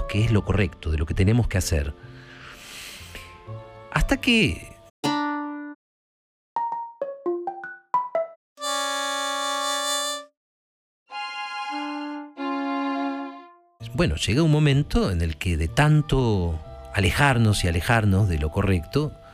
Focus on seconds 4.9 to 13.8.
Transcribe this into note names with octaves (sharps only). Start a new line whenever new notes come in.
D4 A#5 B5
A#5
A#5
C#5
F4
G5
F#6
B5
E5
C#4 D5
G#5 C6 F6
D4
C#4 F4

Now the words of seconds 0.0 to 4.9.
que es lo correcto, de lo que tenemos que hacer. Hasta que,